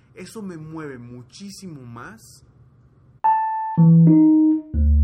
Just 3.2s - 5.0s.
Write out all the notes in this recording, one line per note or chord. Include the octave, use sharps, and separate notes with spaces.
A5
E3
D#4
D2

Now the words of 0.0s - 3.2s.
Eso me mueve muchísimo más